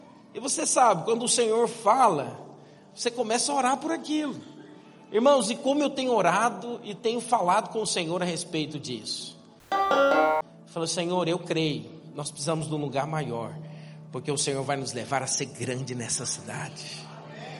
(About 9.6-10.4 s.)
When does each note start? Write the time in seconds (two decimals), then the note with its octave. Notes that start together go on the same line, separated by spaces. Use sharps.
9.72 G4
9.91 C#4
10.11 D#3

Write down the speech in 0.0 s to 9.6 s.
e você sabe, quando o Senhor fala, você começa a orar por aquilo. Irmãos, e como eu tenho orado e tenho falado com o Senhor a respeito disso?